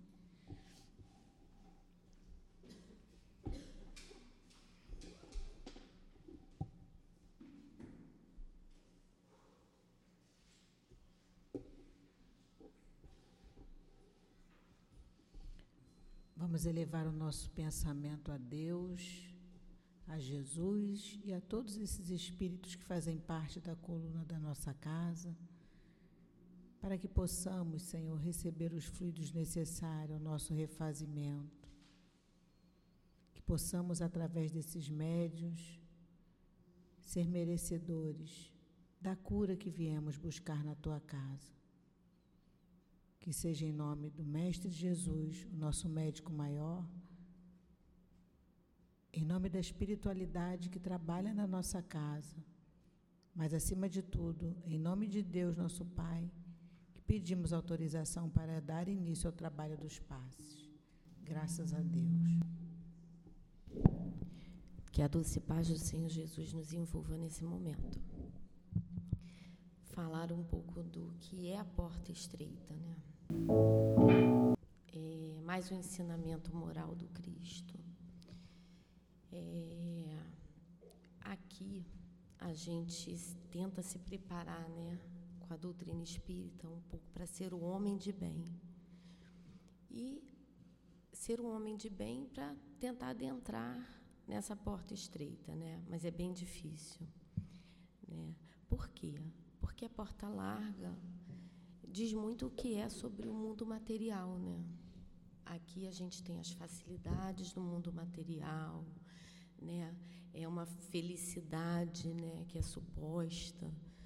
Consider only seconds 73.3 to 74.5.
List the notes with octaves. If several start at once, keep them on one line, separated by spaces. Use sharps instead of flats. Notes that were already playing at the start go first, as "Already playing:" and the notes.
Already playing: A1
A2
B1